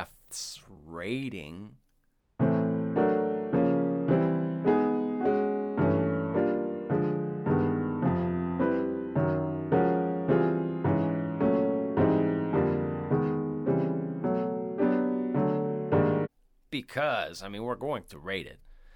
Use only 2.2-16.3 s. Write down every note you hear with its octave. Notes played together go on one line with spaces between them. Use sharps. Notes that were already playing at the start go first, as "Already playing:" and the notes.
A2 E3 A3 C4
F#3 A3 D4 F#4 A#4
C#3 F3 A#3 C#4
E3 G3 C4 E4
G#3 B3 D#4 G#4
G#3 C#4 F#4
G2 E3 A3 C#4
G3 A#3 D4 F4
D3 F3 G#3
G2 D#3 G#3 B3
F2 C3 F3
G3 C4 E4 G4 B4
F#2 D#3 F#3
F3 G#3 C#4 F#4 A#4
E3 G3 C4 F4 G#4
G#2 E3 G#3 C#4
A#2 F#3 A3 C#4
G#2 E3 G3 C4 D#4
F2 D3 G3 A#3 D4
D#3 G#3 B3
C#3 E3 G3 C4
B2 F#3 A3
F#3 B3 D4 G4
D3 F#3 A3
G#2 D#3 G3 A#3 D4